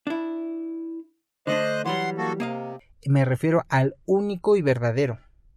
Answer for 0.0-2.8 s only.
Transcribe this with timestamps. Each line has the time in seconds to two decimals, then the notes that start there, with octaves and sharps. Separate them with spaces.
0.07 D4 E4
1.47 D3 A3 D4 C5 D#5 F#6
1.85 E3 F#3 G3 F#5 C6
2.18 A#3 F#4 A4
2.40 C3 A#3 D#5 F5